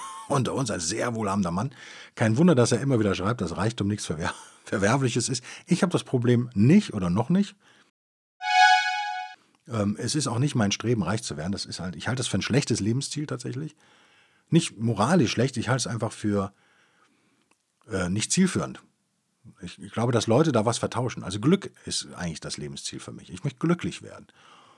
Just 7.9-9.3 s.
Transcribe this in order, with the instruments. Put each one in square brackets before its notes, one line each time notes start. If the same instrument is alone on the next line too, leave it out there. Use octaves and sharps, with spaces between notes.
[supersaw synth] F#5 G#5